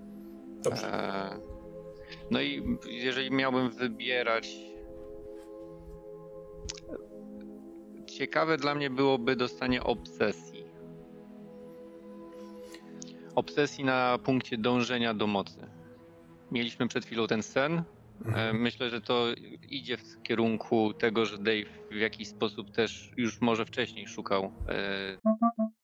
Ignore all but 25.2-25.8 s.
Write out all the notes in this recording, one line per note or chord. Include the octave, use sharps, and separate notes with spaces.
A3
A#3
A3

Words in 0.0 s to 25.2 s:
Dobrze. E, no i jeżeli miałbym wybierać. Ciekawe dla mnie byłoby dostanie obsesji. Obsesji na punkcie dążenia do mocy. Mieliśmy przed chwilą ten sen, E, myślę, że to idzie w kierunku tego, że Dave w jakiś sposób też już może wcześniej szukał e,